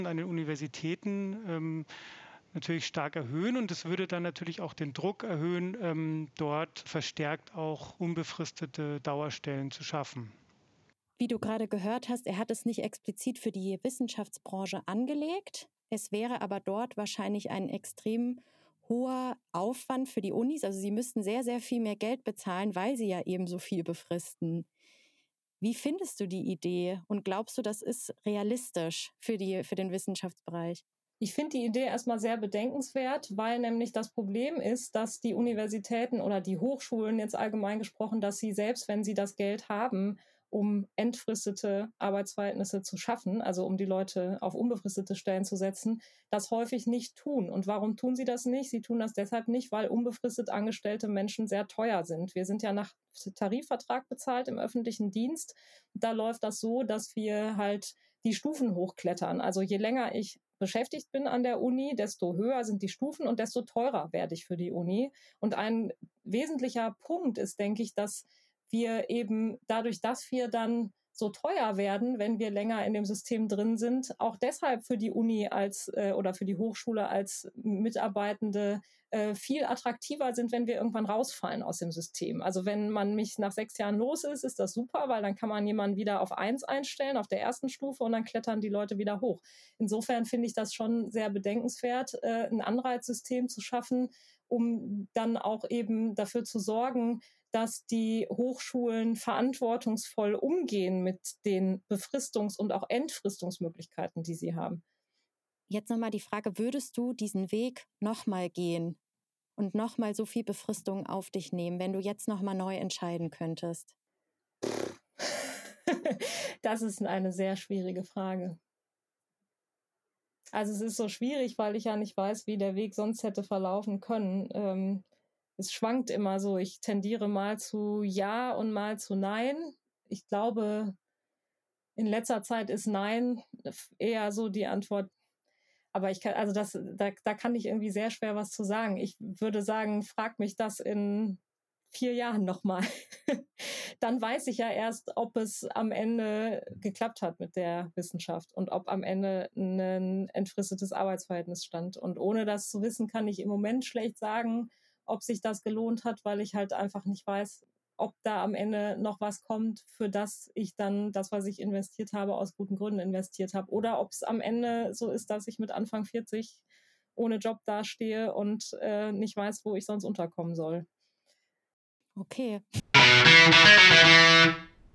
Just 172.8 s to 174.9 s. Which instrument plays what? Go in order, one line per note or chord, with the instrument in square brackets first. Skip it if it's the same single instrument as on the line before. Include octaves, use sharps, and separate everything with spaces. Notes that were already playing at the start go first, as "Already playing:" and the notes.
[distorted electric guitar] C#3
B2
E3
E3
G#3
F#3
E3
E3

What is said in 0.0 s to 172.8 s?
an den Universitäten ähm, natürlich stark erhöhen und es würde dann natürlich auch den Druck erhöhen, ähm, dort verstärkt auch unbefristete Dauerstellen zu schaffen. Wie du gerade gehört hast, er hat es nicht explizit für die Wissenschaftsbranche angelegt. Es wäre aber dort wahrscheinlich ein extrem hoher Aufwand für die Unis. Also sie müssten sehr, sehr viel mehr Geld bezahlen, weil sie ja eben so viel befristen. Wie findest du die Idee und glaubst du, das ist realistisch für, die, für den Wissenschaftsbereich? Ich finde die Idee erstmal sehr bedenkenswert, weil nämlich das Problem ist, dass die Universitäten oder die Hochschulen jetzt allgemein gesprochen, dass sie selbst, wenn sie das Geld haben, um entfristete Arbeitsverhältnisse zu schaffen, also um die Leute auf unbefristete Stellen zu setzen, das häufig nicht tun. Und warum tun sie das nicht? Sie tun das deshalb nicht, weil unbefristet angestellte Menschen sehr teuer sind. Wir sind ja nach Tarifvertrag bezahlt im öffentlichen Dienst. Da läuft das so, dass wir halt die Stufen hochklettern. Also je länger ich beschäftigt bin an der Uni, desto höher sind die Stufen und desto teurer werde ich für die Uni. Und ein wesentlicher Punkt ist, denke ich, dass wir eben dadurch, dass wir dann so teuer werden, wenn wir länger in dem System drin sind, auch deshalb für die Uni als äh, oder für die Hochschule als Mitarbeitende äh, viel attraktiver sind, wenn wir irgendwann rausfallen aus dem System. Also wenn man mich nach sechs Jahren los ist, ist das super, weil dann kann man jemanden wieder auf eins einstellen, auf der ersten Stufe und dann klettern die Leute wieder hoch. Insofern finde ich das schon sehr bedenkenswert, äh, ein Anreizsystem zu schaffen, um dann auch eben dafür zu sorgen, dass die Hochschulen verantwortungsvoll umgehen mit den Befristungs- und auch Entfristungsmöglichkeiten, die sie haben. Jetzt nochmal die Frage, würdest du diesen Weg nochmal gehen und nochmal so viel Befristung auf dich nehmen, wenn du jetzt nochmal neu entscheiden könntest? das ist eine sehr schwierige Frage. Also es ist so schwierig, weil ich ja nicht weiß, wie der Weg sonst hätte verlaufen können. Ähm, es schwankt immer so. Ich tendiere mal zu Ja und mal zu Nein. Ich glaube, in letzter Zeit ist Nein eher so die Antwort. Aber ich kann, also das, da, da kann ich irgendwie sehr schwer was zu sagen. Ich würde sagen, frag mich das in vier Jahren nochmal. Dann weiß ich ja erst, ob es am Ende geklappt hat mit der Wissenschaft und ob am Ende ein entfristetes Arbeitsverhältnis stand. Und ohne das zu wissen, kann ich im Moment schlecht sagen, ob sich das gelohnt hat, weil ich halt einfach nicht weiß, ob da am Ende noch was kommt, für das ich dann das, was ich investiert habe, aus guten Gründen investiert habe. Oder ob es am Ende so ist, dass ich mit Anfang 40 ohne Job dastehe und äh, nicht weiß, wo ich sonst unterkommen soll. Okay,